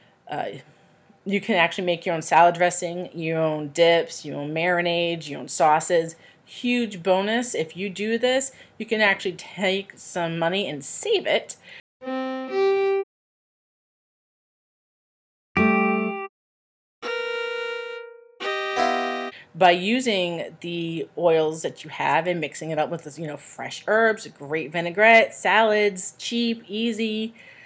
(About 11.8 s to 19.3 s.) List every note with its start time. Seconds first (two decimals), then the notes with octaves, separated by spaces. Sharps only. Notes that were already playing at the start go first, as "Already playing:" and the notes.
12.04 C4
12.51 G4
15.57 G3 A3 G4
17.02 A#4 B4
18.40 G4 D#5
18.76 B3 E4 F4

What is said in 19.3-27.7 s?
by using the oils that you have and mixing it up with you know fresh herbs, great vinaigrette, salads, cheap, easy.